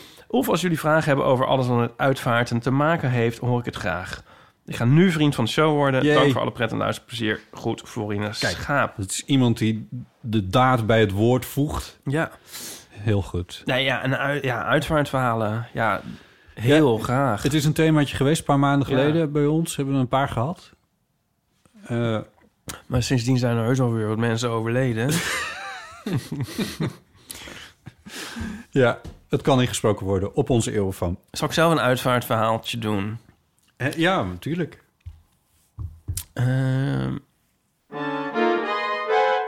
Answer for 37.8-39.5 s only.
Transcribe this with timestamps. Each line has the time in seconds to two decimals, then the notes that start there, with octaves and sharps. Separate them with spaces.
37.94 D3 C#4 A5
38.34 A#3 D#4 F4 A4 A#4
38.64 G#4 B4 D#5 C6
39.07 A4 B4 C5 F#5 G#5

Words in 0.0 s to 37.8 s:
Of als jullie vragen hebben over alles wat met uitvaarten te maken heeft, hoor ik het graag. Ik ga nu vriend van de show worden. Yay. Dank voor alle pret en luisterplezier. Goed, Florine Kijk. Schaap. Het is iemand die de daad bij het woord voegt. Ja. Heel goed. Nee, ja, en uit, ja, uitvaartverhalen. Ja, heel graag. Het is een themaatje geweest, een paar maanden Ja. geleden bij ons. Hebben we een paar gehad. Eh, Maar sindsdien zijn er heus alweer wat mensen overleden. ja, het kan ingesproken worden op onze eeuw van. Zal ik zelf een uitvaartverhaaltje doen? Ja, natuurlijk. Ehm,